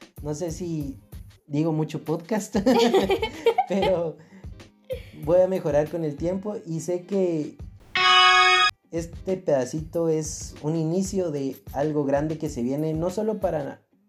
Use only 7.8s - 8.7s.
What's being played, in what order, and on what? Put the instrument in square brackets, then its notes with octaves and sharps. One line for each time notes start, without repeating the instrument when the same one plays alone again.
[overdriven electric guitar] F#4 [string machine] D#6 G#6